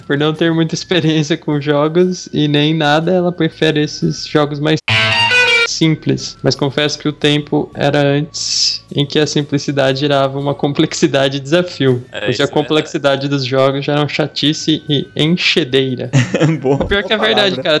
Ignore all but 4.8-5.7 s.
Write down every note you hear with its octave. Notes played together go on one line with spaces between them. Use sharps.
A2
A#5
B4
A#4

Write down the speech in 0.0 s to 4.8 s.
Por não ter muita experiência com jogos e nem nada, ela prefere esses jogos mais